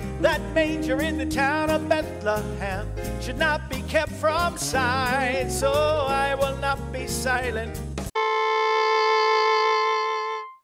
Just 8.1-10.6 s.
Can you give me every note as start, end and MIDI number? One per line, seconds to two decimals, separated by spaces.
8.16 10.40 69
8.16 10.55 84